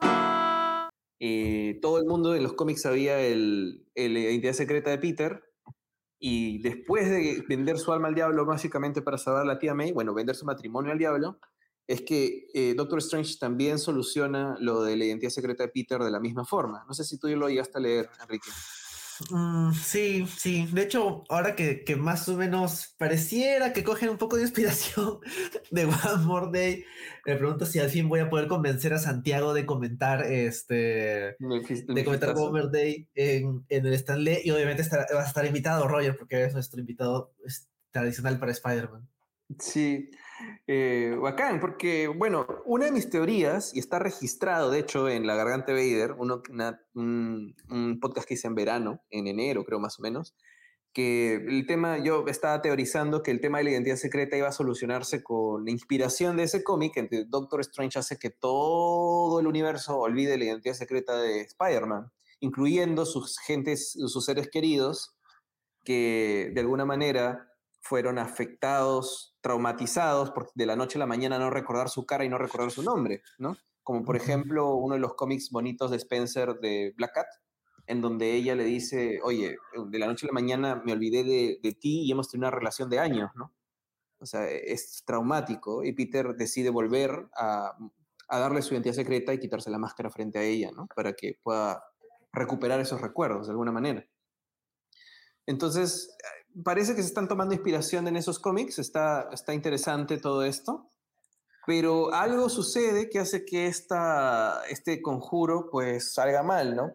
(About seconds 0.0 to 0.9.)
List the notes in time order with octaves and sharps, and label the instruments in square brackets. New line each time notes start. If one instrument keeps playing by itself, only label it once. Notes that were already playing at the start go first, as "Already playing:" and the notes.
[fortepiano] D3 F#3 A#3 [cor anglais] E4